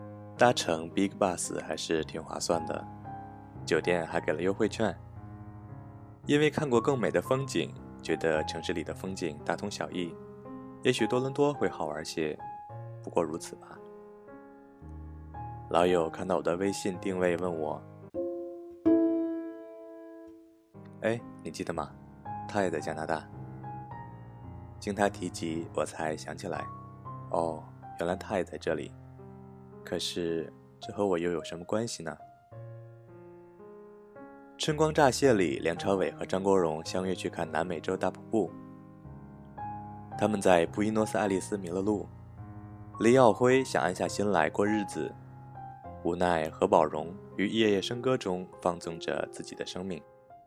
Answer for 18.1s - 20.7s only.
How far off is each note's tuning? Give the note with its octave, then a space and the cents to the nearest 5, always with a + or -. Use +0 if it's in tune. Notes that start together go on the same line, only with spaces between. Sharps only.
F4 -25 C5 +35
E4 +0 A4 +0